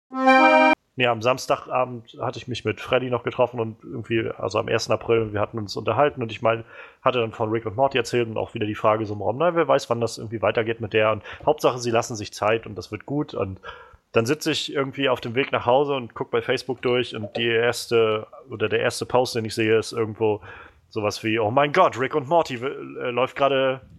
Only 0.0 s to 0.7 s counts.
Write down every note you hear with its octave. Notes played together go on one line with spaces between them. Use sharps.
C4
G5
D#4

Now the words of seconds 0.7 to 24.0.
nee, am Samstagabend hatte ich mich mit Freddy noch getroffen und irgendwie, also am 1. April, wir hatten uns unterhalten und ich mal hatte dann von Rick und Morty erzählt und auch wieder die Frage so im Raum, na, wer weiß, wann das irgendwie weitergeht mit der und Hauptsache, sie lassen sich Zeit und das wird gut und dann sitze ich irgendwie auf dem Weg nach Hause und gucke bei Facebook durch und die erste oder der erste Post, den ich sehe, ist irgendwo sowas wie, oh mein Gott, Rick und Morty äh, läuft gerade